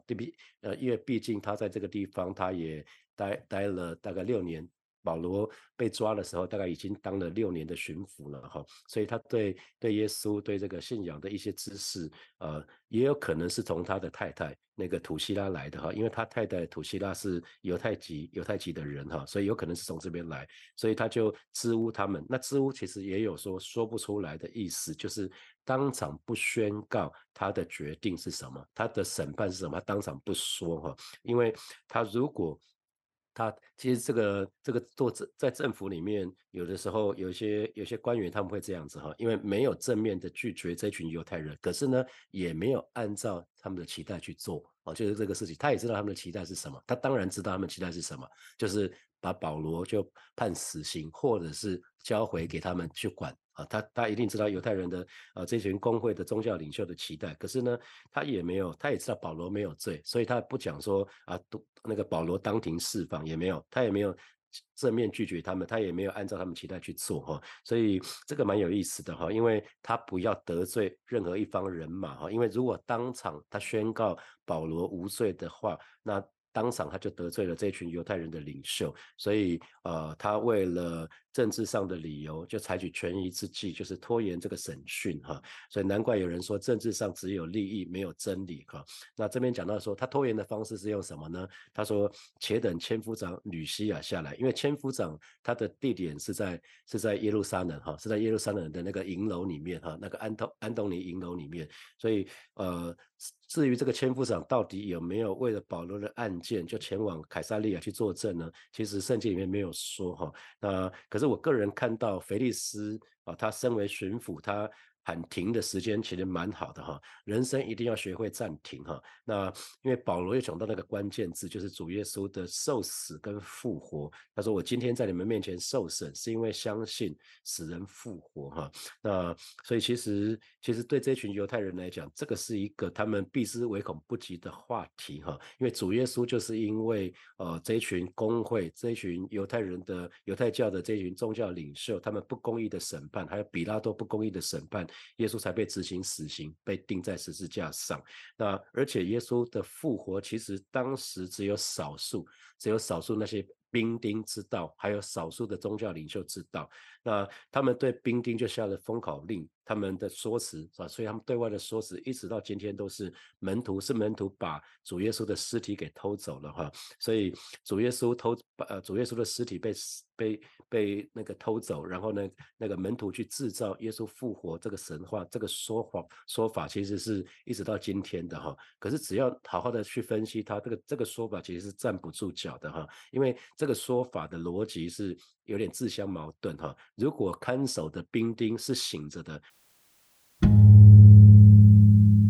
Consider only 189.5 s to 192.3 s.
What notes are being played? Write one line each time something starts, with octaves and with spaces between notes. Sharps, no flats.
F2 G#2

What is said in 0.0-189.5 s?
对比呃，因为毕竟他在这个地方他也待待了大概六年。保罗被抓的时候，大概已经当了六年的巡抚了哈，所以他对对耶稣对这个信仰的一些知识，呃，也有可能是从他的太太那个土希拉来的哈，因为他太太土希拉是犹太籍犹太籍的人哈，所以有可能是从这边来，所以他就支吾他们。那支吾其实也有说说不出来的意思，就是当场不宣告他的决定是什么，他的审判是什么，他当场不说哈，因为他如果。他其实这个这个做政在政府里面，有的时候有些有些官员他们会这样子哈，因为没有正面的拒绝这群犹太人，可是呢也没有按照他们的期待去做哦，就是这个事情，他也知道他们的期待是什么，他当然知道他们期待是什么，就是把保罗就判死刑，或者是交回给他们去管。啊，他他一定知道犹太人的啊这群工会的宗教领袖的期待，可是呢，他也没有，他也知道保罗没有罪，所以他不讲说啊，都那个保罗当庭释放也没有，他也没有正面拒绝他们，他也没有按照他们期待去做哈，所以这个蛮有意思的哈，因为他不要得罪任何一方人马哈，因为如果当场他宣告保罗无罪的话，那。当场他就得罪了这群犹太人的领袖，所以呃，他为了政治上的理由，就采取权宜之计，就是拖延这个审讯哈。所以难怪有人说政治上只有利益没有真理哈。那这边讲到说他拖延的方式是用什么呢？他说且等千夫长吕西亚下来，因为千夫长他的地点是在是在耶路撒冷哈，是在耶路撒冷的那个营楼里面哈，那个安东安东尼营楼里面，所以呃。至于这个千夫长到底有没有为了保罗的案件就前往凯撒利亚去作证呢？其实圣经里面没有说哈。那可是我个人看到腓利斯啊，他身为巡抚，他。喊停的时间其实蛮好的哈，人生一定要学会暂停哈。那因为保罗又讲到那个关键字，就是主耶稣的受死跟复活。他说：“我今天在你们面前受审，是因为相信死人复活哈。”那所以其实其实对这群犹太人来讲，这个是一个他们避之唯恐不及的话题哈。因为主耶稣就是因为呃这一群工会、这一群犹太人的犹太教的这一群宗教领袖，他们不公义的审判，还有比拉多不公义的审判。耶稣才被执行死刑，被钉在十字架上。那而且耶稣的复活，其实当时只有少数，只有少数那些。兵丁知道，还有少数的宗教领袖知道，那他们对兵丁就下了封口令，他们的说辞啊，所以他们对外的说辞一直到今天都是门徒是门徒把主耶稣的尸体给偷走了哈，所以主耶稣偷把呃主耶稣的尸体被被被那个偷走，然后呢那个门徒去制造耶稣复活这个神话这个说法说法其实是一直到今天的哈，可是只要好好的去分析它这个这个说法其实是站不住脚的哈，因为这个说法的逻辑是有点自相矛盾哈，如果看守的兵丁是醒着的。